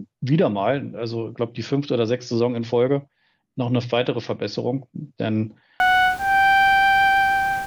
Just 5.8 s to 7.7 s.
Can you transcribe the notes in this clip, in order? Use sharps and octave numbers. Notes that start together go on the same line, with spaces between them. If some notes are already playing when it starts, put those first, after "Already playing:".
Already playing: F#5
G5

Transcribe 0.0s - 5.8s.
wieder mal, also ich glaube die fünfte oder sechste Saison in Folge, noch eine weitere Verbesserung, denn